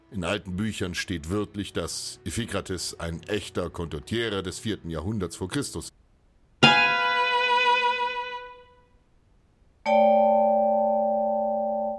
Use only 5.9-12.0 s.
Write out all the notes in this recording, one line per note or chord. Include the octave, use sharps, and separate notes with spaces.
B4 F5 G#5
A3 C#5 D5 G5 A5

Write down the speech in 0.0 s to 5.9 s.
In alten Büchern steht wörtlich, dass Iphikrates ein echter Condottiere des vierten Jahrhunderts vor Christus